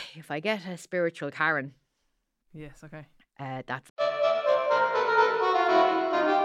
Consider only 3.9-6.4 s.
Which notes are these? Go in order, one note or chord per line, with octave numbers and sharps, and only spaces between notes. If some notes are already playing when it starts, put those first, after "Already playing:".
D5 E5
D5 E5
C5 D5
A#4 C5
A4 B4
A#4
A4 B4
F#4
F4
E4 F#4
D#4 F4
G4